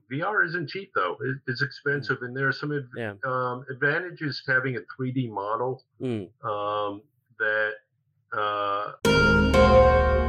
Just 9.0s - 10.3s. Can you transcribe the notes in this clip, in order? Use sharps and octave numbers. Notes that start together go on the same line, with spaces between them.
D1 G1 D#3 G#3 C4 A#4
A#1 A#3 F#4 G#4 C5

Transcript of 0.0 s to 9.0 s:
VR isn't cheap though; it, it's expensive, and there are some ad- Yeah. um, advantages to having a 3D model mm, um, that uh,